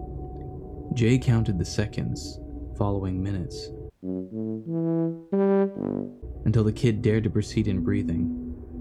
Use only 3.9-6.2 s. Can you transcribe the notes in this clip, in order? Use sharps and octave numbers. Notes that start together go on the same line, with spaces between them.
F#2
A2
E3
G3
G1